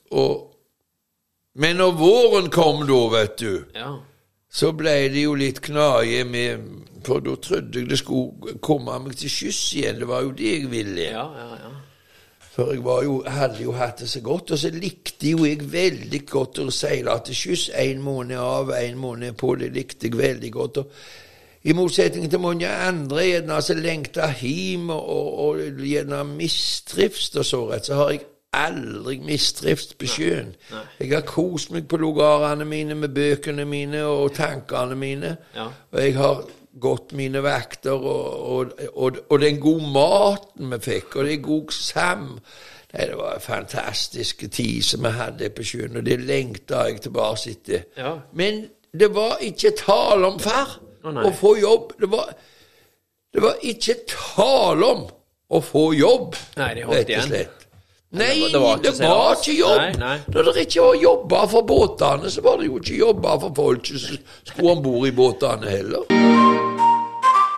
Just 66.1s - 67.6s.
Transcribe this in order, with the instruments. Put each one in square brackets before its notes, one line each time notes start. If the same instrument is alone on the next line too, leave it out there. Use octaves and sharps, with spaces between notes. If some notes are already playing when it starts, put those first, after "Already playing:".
Already playing: [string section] A#2 G3 A#3 D#4 A#4
[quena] C6
A#5
C6
D6